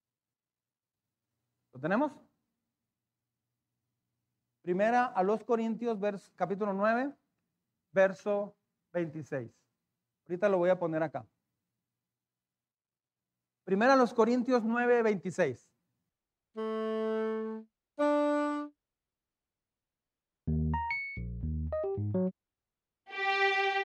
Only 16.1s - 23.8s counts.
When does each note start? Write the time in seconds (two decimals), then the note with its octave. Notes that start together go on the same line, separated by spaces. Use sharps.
16.56 A3
18.00 D4
20.48 D#2
20.74 A#5
20.91 C#7
21.17 A#1
21.43 D#2
21.73 D#5
21.84 G4
21.97 G#2
22.14 F#3
23.12 G4